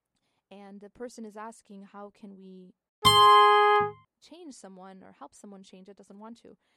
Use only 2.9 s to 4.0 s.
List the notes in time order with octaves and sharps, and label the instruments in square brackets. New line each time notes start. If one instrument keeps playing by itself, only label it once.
[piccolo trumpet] G#4 [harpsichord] C6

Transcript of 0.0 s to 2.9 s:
And the person is asking, how can we